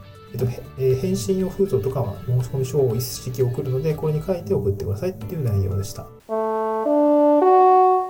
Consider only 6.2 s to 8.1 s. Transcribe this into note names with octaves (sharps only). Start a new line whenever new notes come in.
A3
D4
F#4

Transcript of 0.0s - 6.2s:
えっと、えー、返信用封筒とかは申し込み書を一式送るので、これに書いて送ってくださいっていう内容でした。